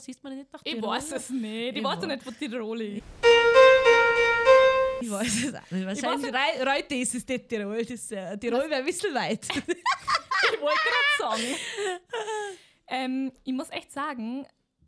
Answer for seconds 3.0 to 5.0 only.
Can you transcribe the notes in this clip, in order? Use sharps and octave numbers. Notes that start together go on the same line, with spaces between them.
A#4
C5
A#4
A#4
C5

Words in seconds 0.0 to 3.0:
Siehst man nicht nach Ich Tirol? weiß es nicht. Ich Ich weiß ja weiß. nicht, wo Tirol ist.